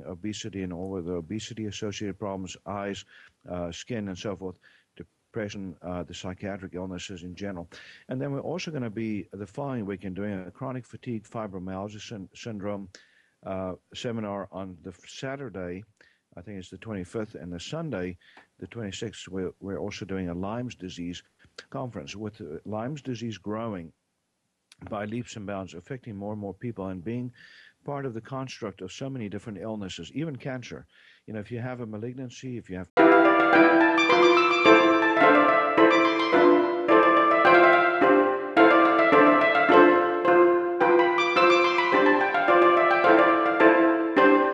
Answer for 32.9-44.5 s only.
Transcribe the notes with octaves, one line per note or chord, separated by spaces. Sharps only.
E4 G4 B4 F5
F5
D5
F5
E4 B4 G5
A5
D6
F4 B4 C6
D6
E6
D6
E4 A4 C5 D6
A5
E5
D4 A4 C5 F5
D5
E5
E4 A4 C5 B5
D6
C6
C6
D4 F4 B4 E5
E4 A4 C5 D5
D5
D5
E5
F4 C5 G5
F5
E5
F5
D4 G4 C5
E4 A4 C5 F5
D5
F5
E5
D4 A4 C5 D5
E5
E5
F5
D4 F4 A4 C5
F4 C5
F4 B4 G5
B5
D6
F4 C5 E6
D6
C6
B5
D4 G4 C5
A5
G5
F5
F4 C5 D5
D5
E5
G5
E4 A4 C5 F5
D5
F5
E4 A4 C5 A5
D4 G4 C5